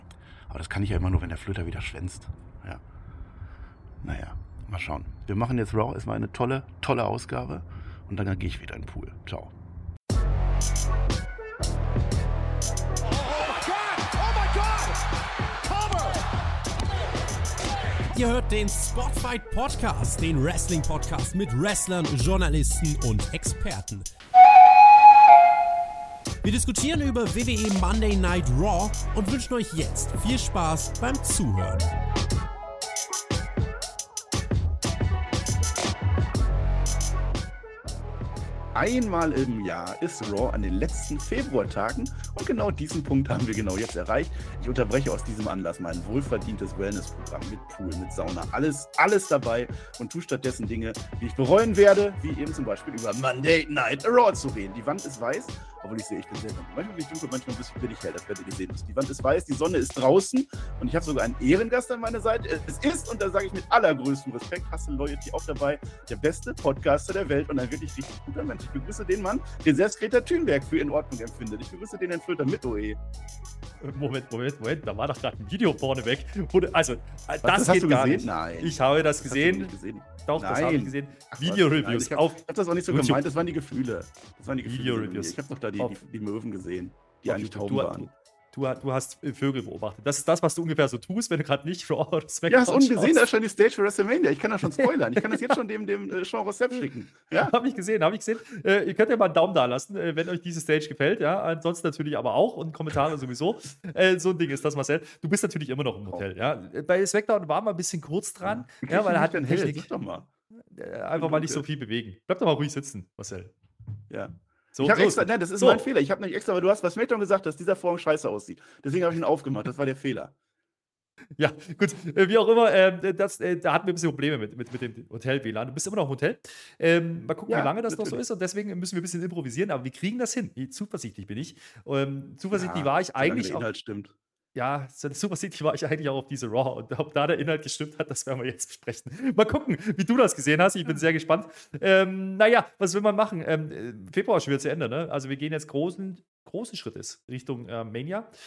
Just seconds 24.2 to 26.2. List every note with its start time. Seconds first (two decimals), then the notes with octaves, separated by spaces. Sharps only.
24.35 F#5
24.45 G#5
24.56 F#5
24.67 G#5
25.28 F5